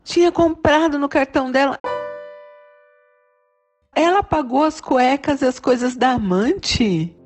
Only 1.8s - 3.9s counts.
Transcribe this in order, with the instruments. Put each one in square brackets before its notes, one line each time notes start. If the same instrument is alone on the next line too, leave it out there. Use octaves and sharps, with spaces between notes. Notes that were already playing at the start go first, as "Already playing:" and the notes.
[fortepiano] B4 D5 B5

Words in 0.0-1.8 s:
Tinha comprado no cartão dela.